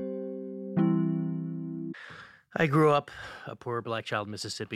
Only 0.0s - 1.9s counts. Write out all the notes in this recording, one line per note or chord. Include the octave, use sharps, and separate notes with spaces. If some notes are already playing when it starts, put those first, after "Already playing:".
Already playing: G3 C4 G4 C5
E3 G3 C4 E4